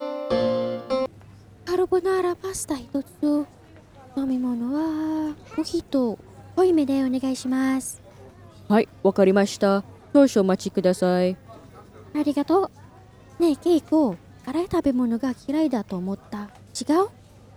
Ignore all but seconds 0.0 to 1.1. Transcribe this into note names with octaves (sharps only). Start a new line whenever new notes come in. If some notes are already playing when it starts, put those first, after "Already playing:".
Already playing: C4 D4
A#2 F3
C4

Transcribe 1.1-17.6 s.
カルボナーラパスタ一つ。飲み物は、モヒト、濃いめでお願いします。はい、わかりました。少々お待ちください。ありがとう。ねえ、ケイコ、辛い食べ物が嫌いだと思った。違う？